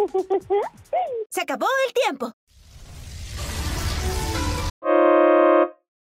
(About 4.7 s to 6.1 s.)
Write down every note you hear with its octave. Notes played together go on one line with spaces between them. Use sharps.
D#4 F4 C5 C#5 D#5